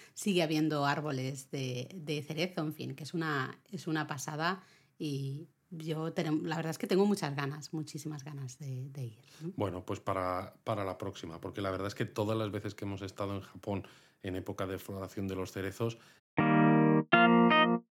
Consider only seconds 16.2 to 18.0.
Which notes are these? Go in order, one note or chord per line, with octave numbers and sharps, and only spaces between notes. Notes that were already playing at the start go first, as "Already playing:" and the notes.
D#3 G3 A#3
F3 A#3 F4 F5
D#4 D#5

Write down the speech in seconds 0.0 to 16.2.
Sigue habiendo árboles de, de cerezo, en fin, que es una, es una pasada y yo la verdad es que tengo muchas ganas, muchísimas ganas de, de ir. ¿no? Bueno, pues para, para la próxima, porque la verdad es que todas las veces que hemos estado en Japón en época de floración de los cerezos,